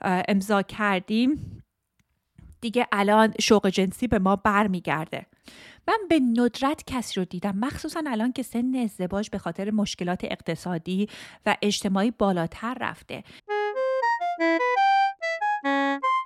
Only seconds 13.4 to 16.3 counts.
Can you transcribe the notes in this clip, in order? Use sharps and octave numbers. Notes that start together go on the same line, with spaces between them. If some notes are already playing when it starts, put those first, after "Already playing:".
G#4
C5
A#5
F5
E4
B4
G5
E5
G#5
C#4
C6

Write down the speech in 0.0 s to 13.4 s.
امضا کردیم دیگه الان شوق جنسی به ما برمیگرده. من به ندرت کسی رو دیدم. مخصوصا الان که سن ازدواج به خاطر مشکلات اقتصادی و اجتماعی بالاتر رفته